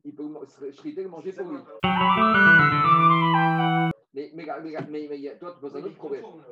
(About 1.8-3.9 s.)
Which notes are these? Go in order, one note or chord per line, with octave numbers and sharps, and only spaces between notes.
F#3 G5
F#3 B5
D6
A3 E6
G3 F#6
E3
D3 E6
D3
E3 D6
D6
C6
B5
G5
F#5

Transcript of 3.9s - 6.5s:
Mais, mais, mais, mais, mais toi, tu poses un autre problème.